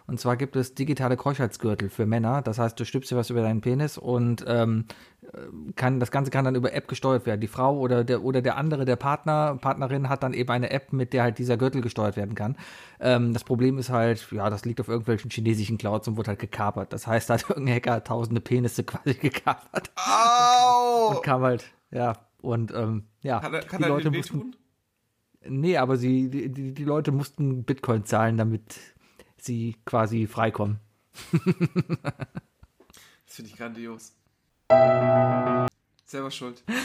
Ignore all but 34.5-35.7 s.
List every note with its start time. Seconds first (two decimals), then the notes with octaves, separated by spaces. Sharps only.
34.70 B2 E5 G5
34.85 B2
35.01 B2
35.16 B2
35.31 B2
35.46 B2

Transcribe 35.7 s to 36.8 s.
Selber schuld.